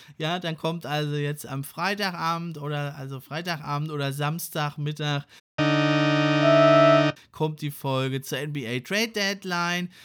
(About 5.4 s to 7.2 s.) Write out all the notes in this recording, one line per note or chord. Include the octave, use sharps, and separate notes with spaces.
D3 D#4
E5